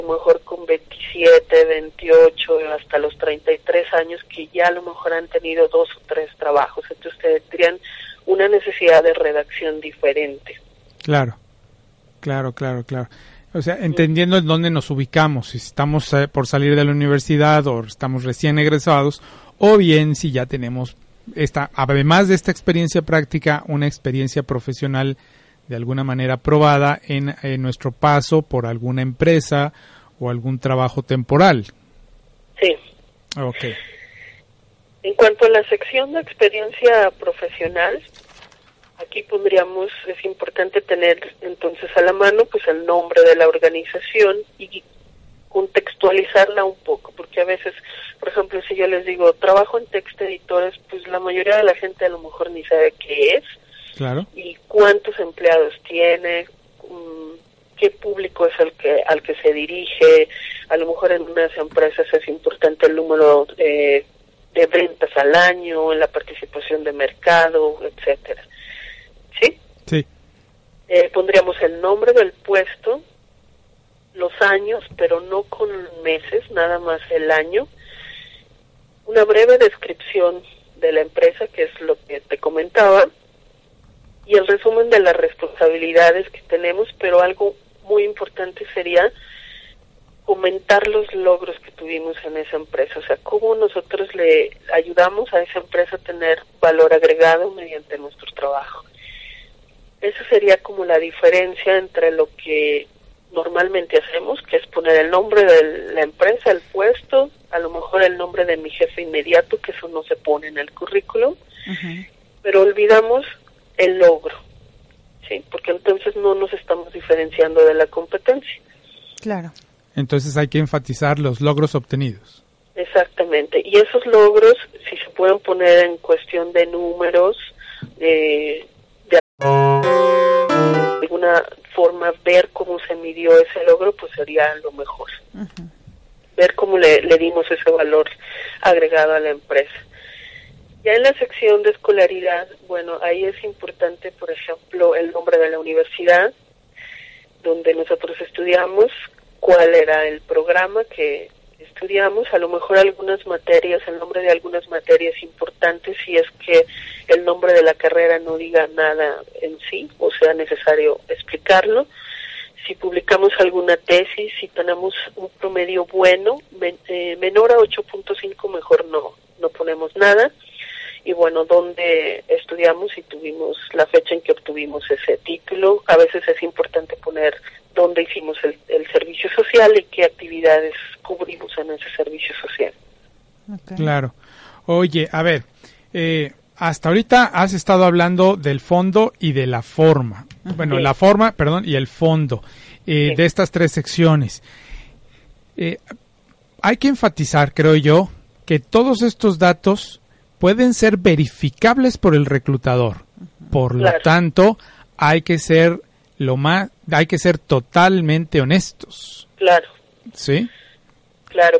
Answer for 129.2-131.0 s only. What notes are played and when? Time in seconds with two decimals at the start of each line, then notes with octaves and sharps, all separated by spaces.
129.41 C#3 C#5
129.83 F#3 G4 C5
130.49 D#3 D4 E4 E6
130.74 G4 B4